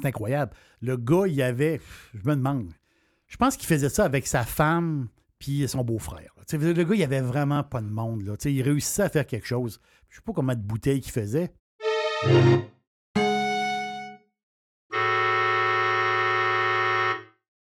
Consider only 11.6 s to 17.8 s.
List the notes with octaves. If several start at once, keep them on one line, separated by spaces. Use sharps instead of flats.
A4 D#5
G#2 C3 F4 A#5
G#3 F#5
A2 F#4 G#4 A4 A#6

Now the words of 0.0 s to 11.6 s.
incroyable. Le gars, il avait. Je me demande. Je pense qu'il faisait ça avec sa femme puis son beau-frère. Le gars, il avait vraiment pas de monde. Là. Il réussissait à faire quelque chose. Je sais pas combien de bouteilles qu'il faisait.